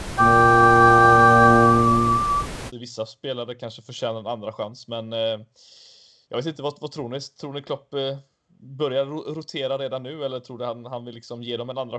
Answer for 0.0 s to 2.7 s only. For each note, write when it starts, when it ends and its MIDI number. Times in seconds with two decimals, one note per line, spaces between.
0.19 2.18 46
0.19 1.90 79
0.19 2.40 86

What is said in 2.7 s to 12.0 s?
Vissa spelare kanske förtjänar en andra chans, men eh, jag vet inte, vad, vad tror ni? Tror ni Klopp eh, börjar rotera redan nu eller tror du han, han vill liksom ge dem en andra